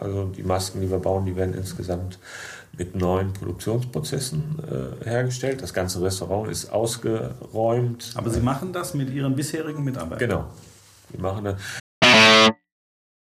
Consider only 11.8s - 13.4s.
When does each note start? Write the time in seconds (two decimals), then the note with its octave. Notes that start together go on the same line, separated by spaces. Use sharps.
12.03 B2
12.14 A2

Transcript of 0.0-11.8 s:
Also die Masken, die wir bauen, die werden insgesamt mit neuen Produktionsprozessen äh, hergestellt. Das ganze Restaurant ist ausgeräumt. Aber Sie machen das mit Ihren bisherigen Mitarbeitern? Genau. Die, machen das.